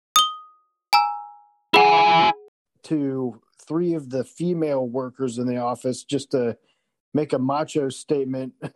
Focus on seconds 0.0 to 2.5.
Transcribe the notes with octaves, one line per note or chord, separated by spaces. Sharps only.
D#6 G7
G#5 A#5 E6
E4 G#4 F#5 G#5